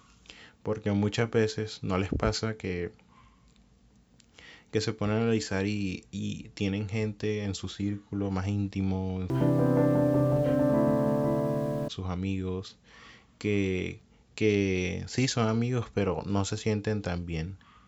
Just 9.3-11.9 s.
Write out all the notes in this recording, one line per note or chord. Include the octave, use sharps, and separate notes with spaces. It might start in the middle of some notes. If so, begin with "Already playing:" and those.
Already playing: C3 E4
E3 D4
B3 C4
B3 D4
E3 D4
C3 D4
D3 D4
C4
D3
D4
A3 E4
D3
A3
D3 E4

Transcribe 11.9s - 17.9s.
sus amigos, que, sí son amigos, pero no se sienten tan bien.